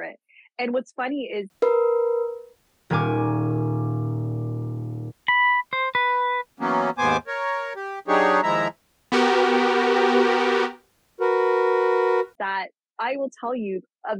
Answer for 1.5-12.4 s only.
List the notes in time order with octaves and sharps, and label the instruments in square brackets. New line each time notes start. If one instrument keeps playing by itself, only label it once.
[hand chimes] A#4 B4
[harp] D#1 A#2 C#4 G#5 D6
[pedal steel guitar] B5
C5
B4
[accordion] E3 F#3 A#3 B3 C#4
D#2 G#2 B3 C5 G#5 D6
A#4 C#5
G4
F#3 D4 D#4 G4 G#4 C#5
D#2 F3 G#3 E4 E5 A#5
[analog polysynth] B3 F#4 G4 A#4
[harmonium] F#4 A#4 B4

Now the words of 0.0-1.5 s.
it. And what's funny is